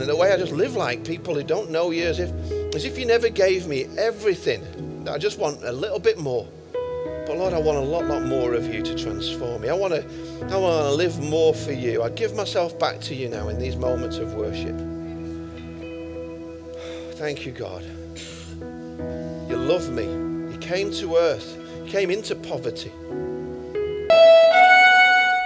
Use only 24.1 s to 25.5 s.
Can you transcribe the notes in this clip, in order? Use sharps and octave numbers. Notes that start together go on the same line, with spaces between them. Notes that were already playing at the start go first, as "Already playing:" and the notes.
Already playing: E5
F#5